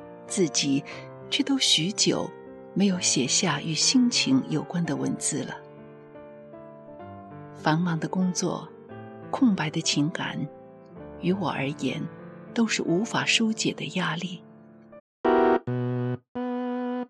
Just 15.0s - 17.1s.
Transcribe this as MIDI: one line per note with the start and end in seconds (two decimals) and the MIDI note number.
15.25 15.56 59
15.25 15.56 64
15.25 15.56 66
15.25 15.56 67
15.25 15.56 70
15.67 16.14 47
16.36 17.03 59